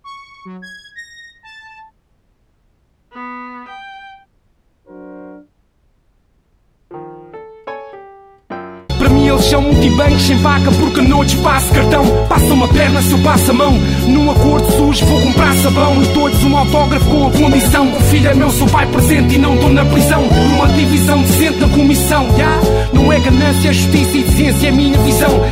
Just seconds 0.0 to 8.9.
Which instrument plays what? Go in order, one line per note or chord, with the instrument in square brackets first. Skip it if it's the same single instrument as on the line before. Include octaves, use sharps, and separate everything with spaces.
[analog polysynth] C#6
F#3
G#6
A#6
A5
[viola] B3
G5
[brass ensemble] F#3 D4 F#4 A#4 C5
[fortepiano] D#3 F3
A4
A4 C#5 G#5
G4
F#2 F4 G5 E6